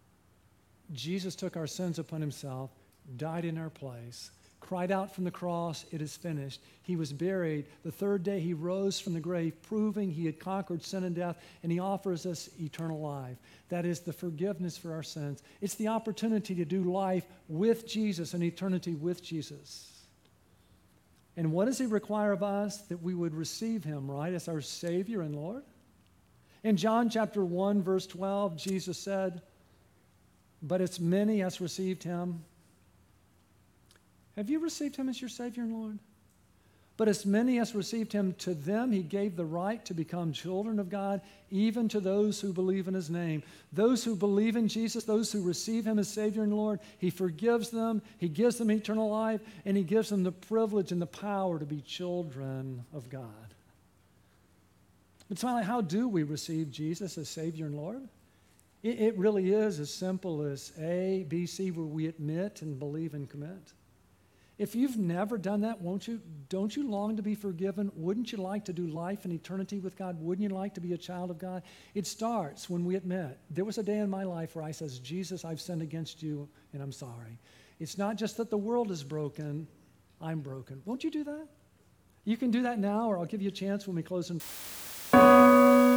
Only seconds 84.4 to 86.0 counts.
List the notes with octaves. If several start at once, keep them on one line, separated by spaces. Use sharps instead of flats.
B3 C#5